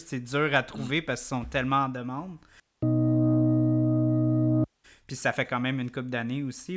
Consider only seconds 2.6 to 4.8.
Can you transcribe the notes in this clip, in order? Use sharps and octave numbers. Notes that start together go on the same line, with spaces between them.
B2 D#4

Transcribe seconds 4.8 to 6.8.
Puis ça fait quand même une couple d'années aussi.